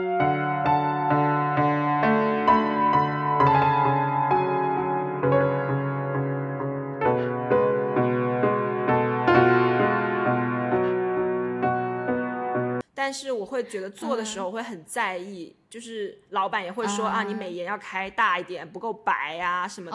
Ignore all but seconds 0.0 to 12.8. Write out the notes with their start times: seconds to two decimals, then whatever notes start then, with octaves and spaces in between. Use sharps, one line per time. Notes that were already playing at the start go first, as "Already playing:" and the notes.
Already playing: F#3 F5
0.20 D3 F#5
0.65 D3 A5
1.10 D3
1.57 D3
2.03 A3
2.48 A3 B5
2.93 D3 B5
3.40 C#3 B5
3.47 A5
3.55 G#5
3.62 A5
3.85 C#3
4.30 F#3 G#5
4.77 F#3
5.23 C#3 B4
5.32 C#5
5.41 B4
5.69 C#3
6.14 C#3
6.60 C#3
7.01 A4
7.05 B2 B4
7.50 G#3 B4
7.96 B2
8.43 G#3
8.88 B2 A4
9.28 F4
9.34 B2 F#4
9.79 G#3
10.26 B2
10.72 F#3
11.17 F#3
11.63 B2 F#4
12.08 B3
12.55 B2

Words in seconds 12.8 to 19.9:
但是我会觉得做的时候会很在意，就是老板也会说啊。啊你美颜要开大一点，不够白啊什么的。